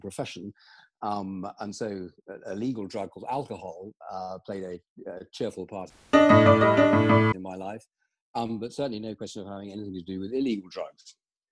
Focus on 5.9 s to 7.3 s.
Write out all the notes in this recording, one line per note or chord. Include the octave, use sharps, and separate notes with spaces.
D4 D#5
A2 D#5
A2 D5
G3 D#5
D4 D#5
A2
A2 D5